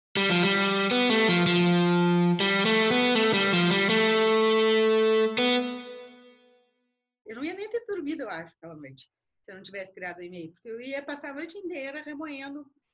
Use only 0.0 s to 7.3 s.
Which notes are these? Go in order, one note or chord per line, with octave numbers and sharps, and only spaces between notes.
G3
F3
G3
B3
A3
F3
F3
G3
A3
B3
A3
G3
F3
G3
A3
B3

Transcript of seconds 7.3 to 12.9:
Eu não ia nem ter dormido, eu acho, aquela noite, se eu não tivesse criado o e-mail, porque eu ia passar a noite inteira remoendo